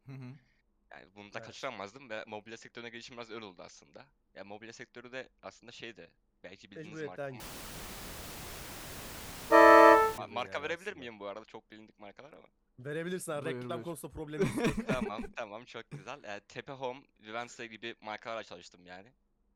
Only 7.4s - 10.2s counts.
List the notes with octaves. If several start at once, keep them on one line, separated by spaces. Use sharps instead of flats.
E4 A4 D5 D#5